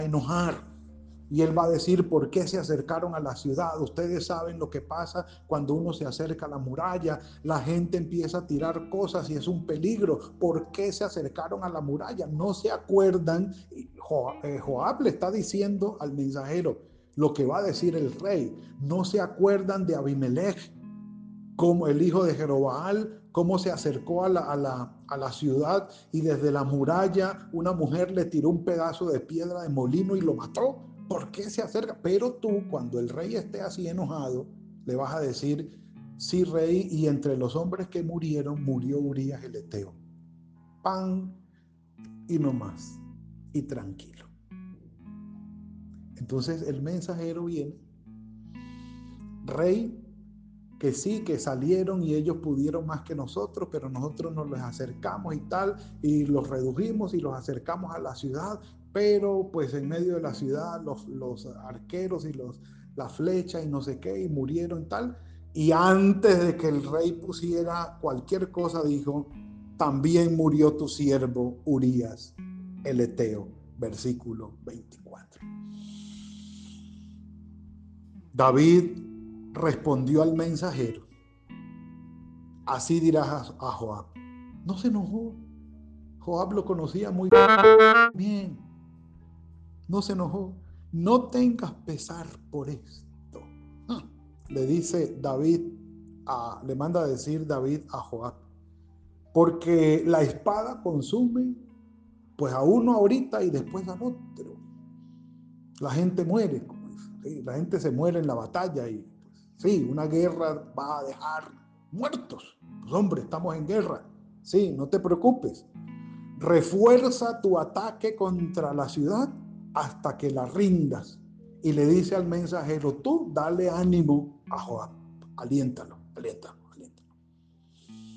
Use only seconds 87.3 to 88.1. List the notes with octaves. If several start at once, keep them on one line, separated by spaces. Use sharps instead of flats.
G3 A#4
A3
G3
A3 A4
A3
A#3